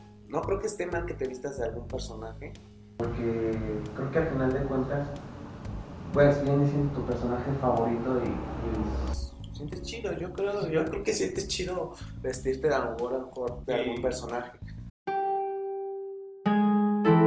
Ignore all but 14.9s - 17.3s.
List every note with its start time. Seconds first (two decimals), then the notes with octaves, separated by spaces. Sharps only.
15.07 G4
16.46 G#3 G#6
17.04 E3 C4 E4 A4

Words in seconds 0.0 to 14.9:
no creo que esté mal que te vistas de algún personaje. Porque creo que al final de cuentas, pues viene siendo tu personaje favorito y, y Sientes chido, yo creo, yo creo que sientes chido vestirte de a lo mejor, a lo mejor de algún personaje.